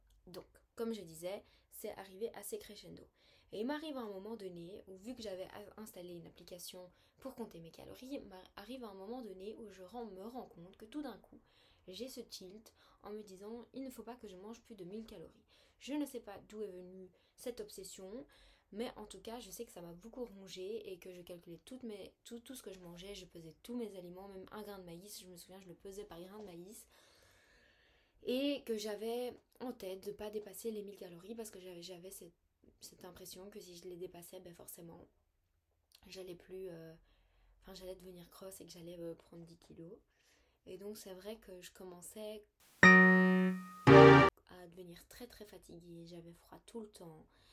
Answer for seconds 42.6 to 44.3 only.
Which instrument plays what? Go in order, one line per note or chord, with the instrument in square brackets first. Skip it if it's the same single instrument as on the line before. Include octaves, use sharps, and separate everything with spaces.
[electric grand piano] F#3 D#6 D7 [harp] A#6
[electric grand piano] E2 [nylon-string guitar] C#3 [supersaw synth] G4 A#4 D5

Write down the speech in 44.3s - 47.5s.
à devenir très très fatiguée. J'avais froid tout le temps.